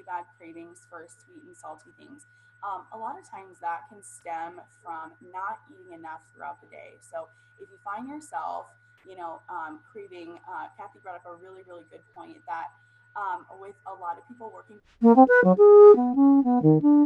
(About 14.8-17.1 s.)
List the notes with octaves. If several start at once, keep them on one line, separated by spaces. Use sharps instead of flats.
A#3
C4
B4
F#3
G#4
B3
C#4
B3
D#3
D4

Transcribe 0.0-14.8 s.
bad cravings for sweet and salty things, um, a lot of times that can stem from not eating enough throughout the day. So if you find yourself, you know, um, craving, uh, Kathy brought up a really, really good point that um, with a lot of people working